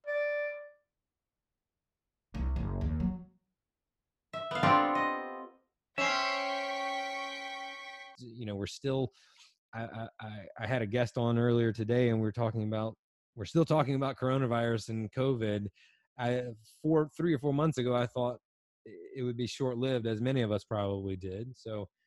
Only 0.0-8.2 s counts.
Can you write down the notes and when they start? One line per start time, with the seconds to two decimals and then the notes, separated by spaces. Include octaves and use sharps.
0.06 D5
2.35 C2
2.56 F#1
2.81 D#2
3.00 F#3
4.33 E5
4.51 B3 F5
4.63 C4 D4 F4 G4 A4 D5
4.95 D#5
5.98 C#4 C5 E5 G5 C#6 B6